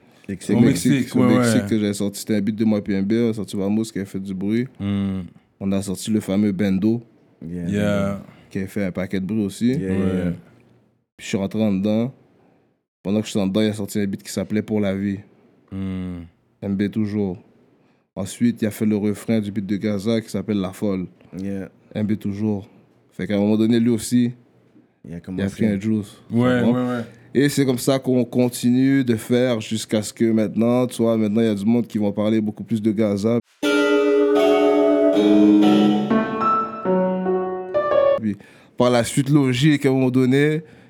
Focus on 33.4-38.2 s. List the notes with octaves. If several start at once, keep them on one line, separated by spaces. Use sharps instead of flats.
D4 G#4 A#4 B4 A5
F#3 C#5 E5
B1 G#3 D#4
C#2 D3 F#3
A3
E6
F#3
F#4
D5
C#5